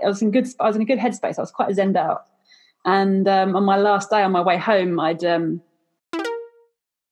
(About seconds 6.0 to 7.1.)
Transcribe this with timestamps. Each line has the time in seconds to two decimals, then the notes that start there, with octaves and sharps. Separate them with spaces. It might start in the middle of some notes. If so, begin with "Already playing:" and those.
6.13 E4
6.19 G4
6.25 A#4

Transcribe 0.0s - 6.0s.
I was in good. I was in a good headspace. I was quite zened out. And um, on my last day, on my way home, I'd um,